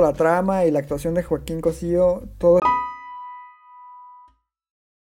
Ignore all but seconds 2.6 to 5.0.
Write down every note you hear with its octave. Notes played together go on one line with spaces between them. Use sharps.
B5 D#6